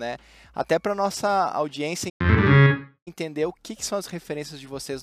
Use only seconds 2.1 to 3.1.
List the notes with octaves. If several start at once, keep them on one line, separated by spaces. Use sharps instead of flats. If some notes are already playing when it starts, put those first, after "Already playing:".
F2
A2
G2
C#3